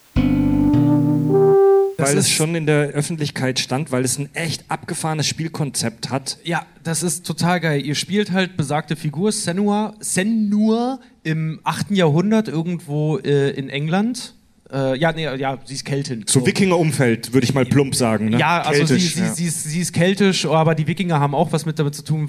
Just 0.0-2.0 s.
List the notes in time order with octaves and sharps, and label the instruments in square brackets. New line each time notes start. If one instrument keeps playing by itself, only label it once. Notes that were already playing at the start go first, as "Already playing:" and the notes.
[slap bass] G1 B3 C4 [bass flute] D4
[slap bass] B2 D#3
[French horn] G4